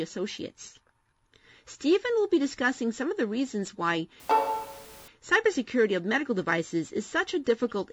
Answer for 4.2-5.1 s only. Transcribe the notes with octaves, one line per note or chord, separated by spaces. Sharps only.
A4 C#5 A5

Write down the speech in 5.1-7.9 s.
cybersecurity of medical devices is such a difficult